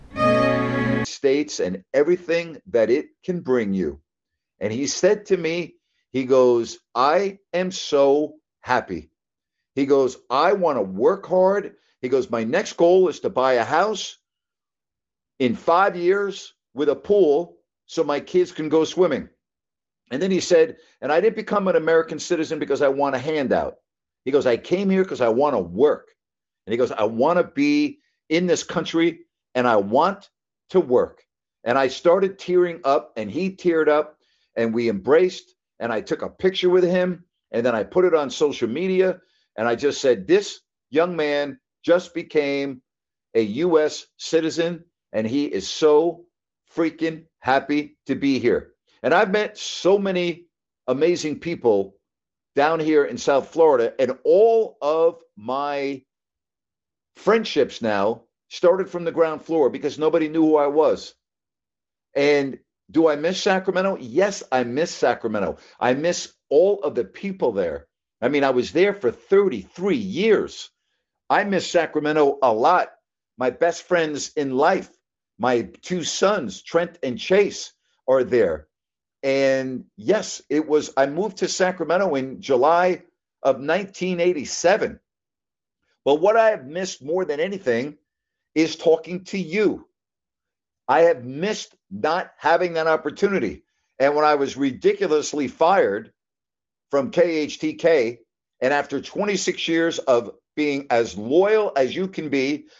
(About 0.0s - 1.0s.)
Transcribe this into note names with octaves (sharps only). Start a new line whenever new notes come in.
B2 A3 C#4 D#5